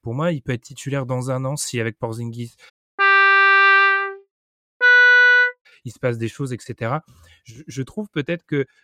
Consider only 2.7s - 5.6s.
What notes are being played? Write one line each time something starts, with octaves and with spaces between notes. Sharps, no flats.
G4
B4